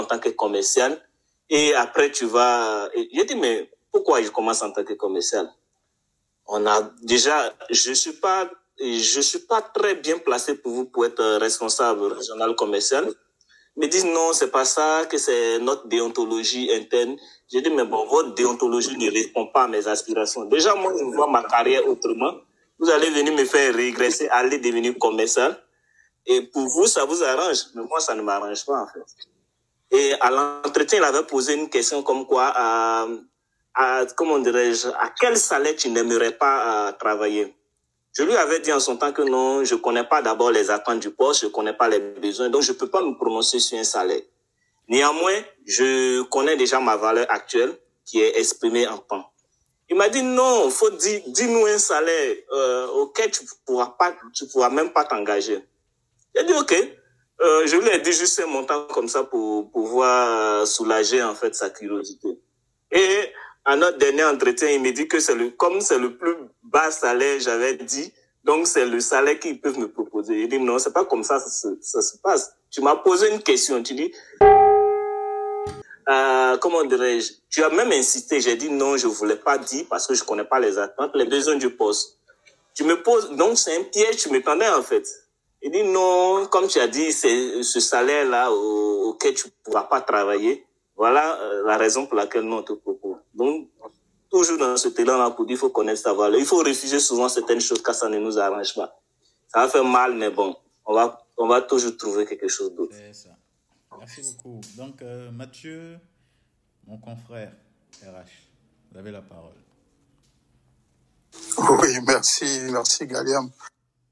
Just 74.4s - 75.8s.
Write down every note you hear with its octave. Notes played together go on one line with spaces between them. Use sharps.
G#4 G5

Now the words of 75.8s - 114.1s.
euh, comment dirais-je, tu as même insisté, j'ai dit non, je voulais pas dire parce que je connais pas les attentes, les besoins du poste. Tu me poses, donc c'est un piège, tu m'étendais en fait. Il dit non, comme tu as dit, c'est ce salaire-là au- auquel tu pourras pas travailler. Voilà euh, la raison pour laquelle nous on te propose. Donc, toujours dans ce élan-là pour dire, il faut connaître sa valeur. Il faut refuser souvent certaines choses car ça ne nous arrange pas. Ça va faire mal, mais bon, on va, on va toujours trouver quelque chose d'autre. C'est ça. Merci beaucoup. Donc, euh, Mathieu, mon confrère RH, vous avez la parole. Oui, merci, merci Galiam.